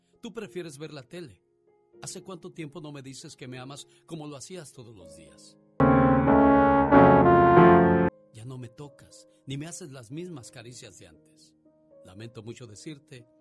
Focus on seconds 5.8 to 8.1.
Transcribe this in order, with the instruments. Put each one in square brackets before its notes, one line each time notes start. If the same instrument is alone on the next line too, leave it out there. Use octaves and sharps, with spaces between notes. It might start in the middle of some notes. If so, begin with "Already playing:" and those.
Already playing: [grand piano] D#2 C#3 A3 C#4 [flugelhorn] C4
[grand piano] C#2 C#3 A3 [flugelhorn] C#4
[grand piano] F2 C#3 F#3 A3 [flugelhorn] C#4
[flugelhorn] F4
[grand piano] F#2 F3 A3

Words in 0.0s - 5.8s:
Tú prefieres ver la tele. ¿Hace cuánto tiempo no me dices que me amas como lo hacías todos los días?